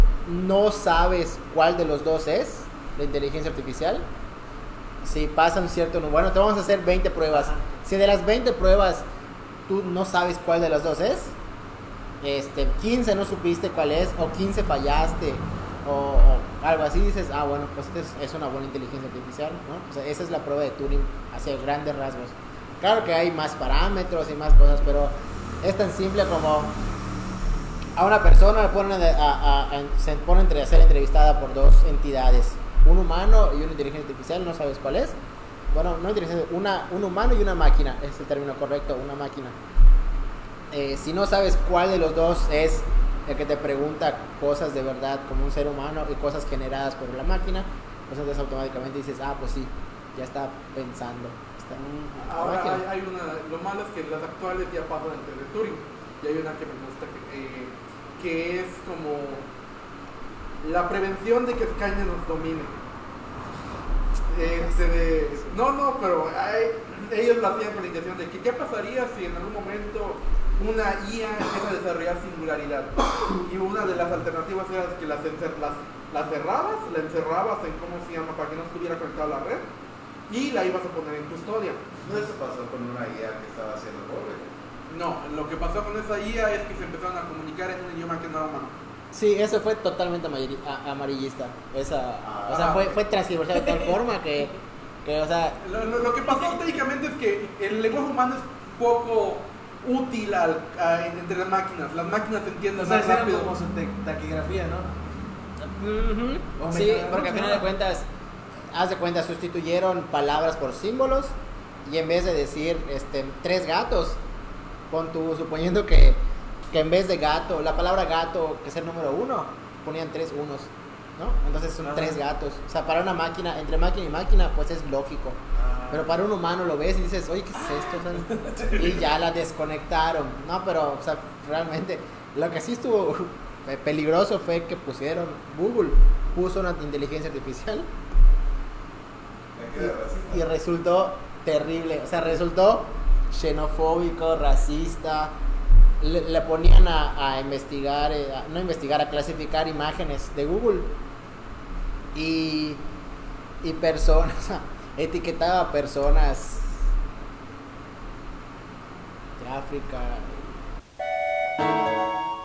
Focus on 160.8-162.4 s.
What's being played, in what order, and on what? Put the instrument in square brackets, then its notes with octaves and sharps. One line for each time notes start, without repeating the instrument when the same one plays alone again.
[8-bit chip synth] D5 E5 [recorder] F#5
[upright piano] D#3 A3 E4 [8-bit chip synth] A#5 C#6
[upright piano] C#5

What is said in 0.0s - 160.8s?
no sabes cuál de los dos es la inteligencia artificial, si pasa un cierto número, bueno, te vamos a hacer 20 pruebas. Si de las 20 pruebas tú no sabes cuál de las dos es, este, 15 no supiste cuál es, o 15 fallaste, o, o algo así, dices, ah, bueno, pues este es, una buena inteligencia artificial, ¿no? O esa es la prueba de Turing hacia grandes rasgos. Claro que hay más parámetros y más cosas, pero es tan simple como a una persona le ponen a- a- a- se pone entre a ser entrevistada por dos entidades, un humano y una inteligencia artificial, no sabes cuál es. Bueno, no inteligencia, una, un humano y una máquina, es el término correcto, una máquina. Eh, si no sabes cuál de los dos es el que te pregunta cosas de verdad como un ser humano y cosas generadas por la máquina, pues entonces automáticamente dices, ah, pues sí, ya está pensando. Está en Ahora hay, hay una, lo malo es que las actuales ya pasan de Turing y hay una que me gusta que, eh, que es como la prevención de que Skynet nos domine. Este no, no, pero hay- ellos lo hacían con la intención de que qué pasaría si en algún momento una IA empieza a desarrollar singularidad. Y una de las alternativas era que las, las, las cerrabas, la encerrabas en cómo se llama para que no estuviera conectada a la red y la ibas a poner en custodia. No eso pasó con una IA que estaba haciendo pobre. No, lo que pasó con esa IA es que se empezaron a comunicar en un idioma que no era humano. Sí, eso fue totalmente amarillista. Esa, Ah. o sea, fue, fue transversal de tal forma que, que, o sea, Lo, lo- lo que pasó técnicamente es que el lenguaje humano es poco útil al- a- entre las máquinas. Las máquinas entienden O sea, más rápido. como su te- taquigrafía, ¿no? Sí, porque al final de cuentas, haz de cuenta, sustituyeron palabras por símbolos y en vez de decir este, tres gatos, pon tú, suponiendo que, que en vez de gato, la palabra gato, que es el número uno, ponían tres unos, ¿no? Entonces son tres gatos. O sea, para una máquina, entre máquina y máquina, pues es lógico. Ah. Pero para un humano lo ves y dices, oye, ¿qué es esto? Y ya la desconectaron. No, pero, o sea, realmente, lo que sí estuvo peligroso fue que pusieron, Google puso una inteligencia artificial y resultó terrible. O sea, resultó xenofóbico, racista. Le, le ponían a, a investigar, eh, a- no investigar, a clasificar imágenes de Google. Y, y personas, etiquetaba a personas de África.